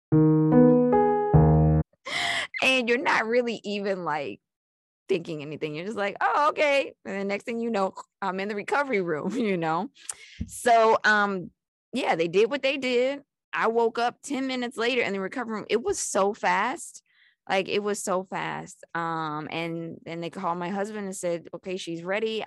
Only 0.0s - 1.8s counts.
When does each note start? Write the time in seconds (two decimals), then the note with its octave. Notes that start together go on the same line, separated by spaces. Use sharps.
0.12 D#3
0.52 B3
0.92 G#4
1.34 D#2